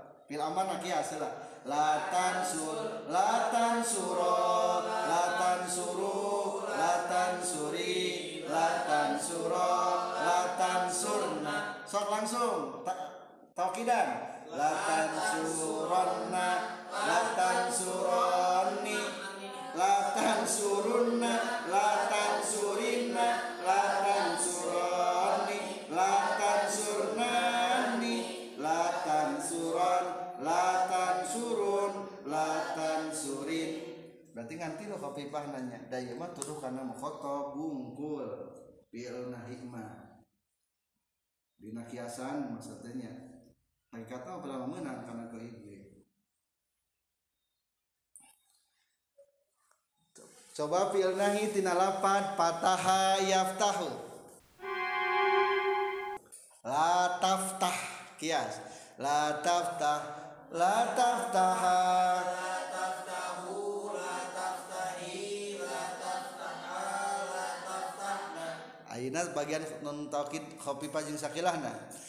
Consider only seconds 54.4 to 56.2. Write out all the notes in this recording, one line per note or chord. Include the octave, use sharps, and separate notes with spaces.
F#4 G4 G#5 C6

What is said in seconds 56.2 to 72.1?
La taftah. Kias. La taftah. La taftaha Ayeuna bagian non taukid kopi pajing sakilahna.